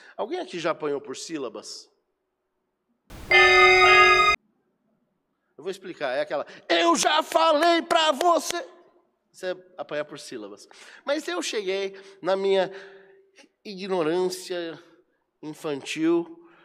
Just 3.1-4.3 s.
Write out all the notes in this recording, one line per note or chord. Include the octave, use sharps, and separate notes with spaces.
F#4 D5 D#5 G5 D#6 C7
G#4 D#5 F5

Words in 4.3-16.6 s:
Eu vou explicar. É aquela, eu já falei para você. Você apanhar por sílabas. Mas eu cheguei na minha ignorância infantil